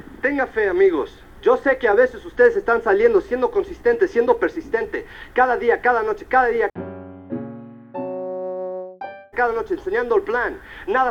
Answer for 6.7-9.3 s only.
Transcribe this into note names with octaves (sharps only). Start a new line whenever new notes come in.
F#2 G3 C#4
A#2 C#3 C#4
C3 F#3 A5
D5 G5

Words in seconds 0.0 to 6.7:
tenga fe, amigos. Yo sé que a veces ustedes están saliendo, siendo consistentes, siendo persistente, cada día, cada noche, cada día,